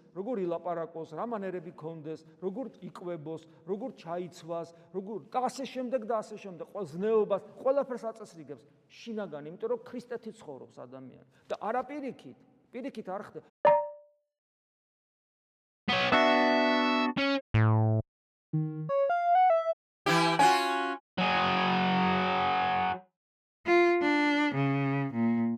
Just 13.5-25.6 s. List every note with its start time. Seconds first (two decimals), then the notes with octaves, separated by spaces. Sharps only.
13.65 D5 A#5
15.89 B3 C#5
16.12 B3 D4 F#4 E5
17.17 C#4
17.54 A2
18.53 D#3
18.89 C#5
19.10 F5
19.35 F#5
19.50 E5
20.06 E3 E4 G4
20.39 C#4 F4 F#4 G#5
21.18 F#3 G#4
23.66 F4
24.02 D4
24.55 C#3
25.13 A#2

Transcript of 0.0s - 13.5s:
როგორ ილაპარაკოს, რა მანერები ქონდეს, როგორ იკვებოს, როგორ ჩაიცვას, როგორ და ასე შემდეგ და ასე შემდეგ, ყველა ზნეობას, ყველაფერს აწესრიგებს შინაგანი, იმიტომ რომ ქრისტეთი ცხოვრობს ადამიანი და არაპირიქით პირიქით არ ხდება.